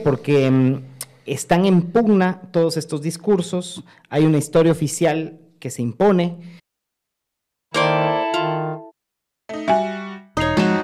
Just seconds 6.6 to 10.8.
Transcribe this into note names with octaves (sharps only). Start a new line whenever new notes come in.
D#3 A#3 E4 A4 C5 D5
D#3 F4
A3 D#4
G3 F#4 E5 G#5
E1 D#4 C#5 D#6 C7 F7
F2 G#2 F3 G#3 D#4 F#4 E7